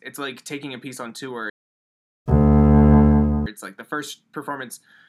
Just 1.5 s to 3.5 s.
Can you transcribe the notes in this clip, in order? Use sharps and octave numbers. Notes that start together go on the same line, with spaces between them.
D2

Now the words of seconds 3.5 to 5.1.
It's like the first performance